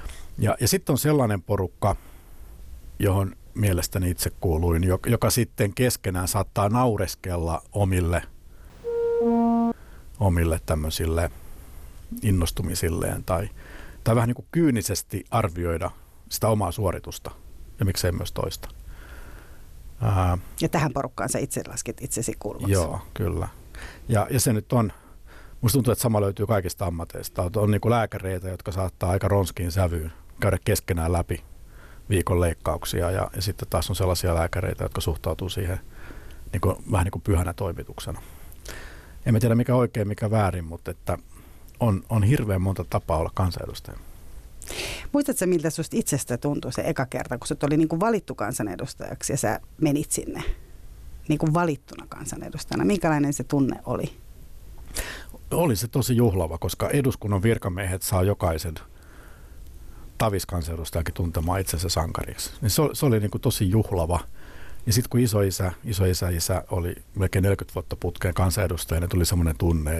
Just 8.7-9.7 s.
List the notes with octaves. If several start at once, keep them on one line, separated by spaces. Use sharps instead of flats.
A#4
A#3